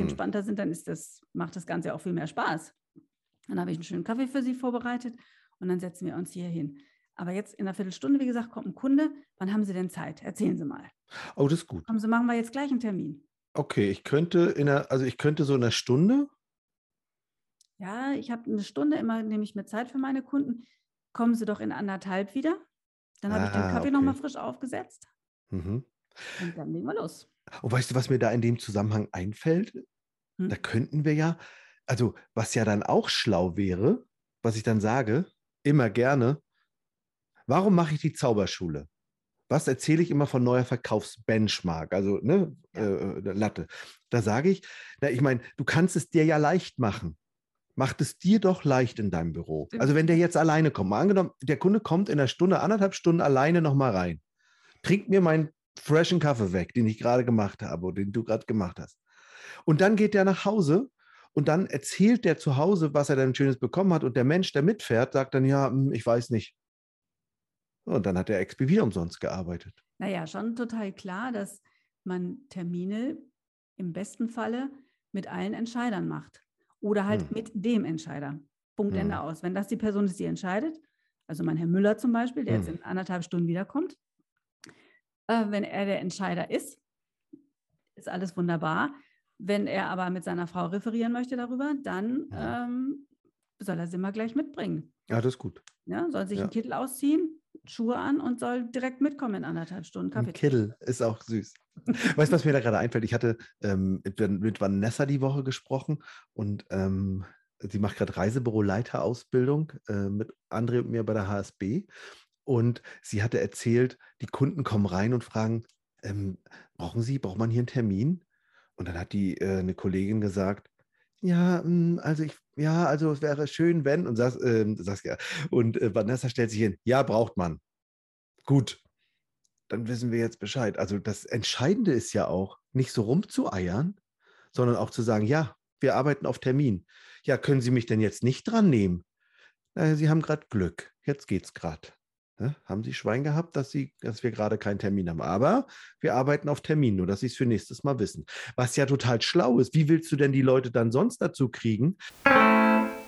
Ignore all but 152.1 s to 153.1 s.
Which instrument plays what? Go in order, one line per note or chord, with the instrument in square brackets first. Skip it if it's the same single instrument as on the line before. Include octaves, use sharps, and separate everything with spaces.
[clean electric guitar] C#4
C4
A3
E4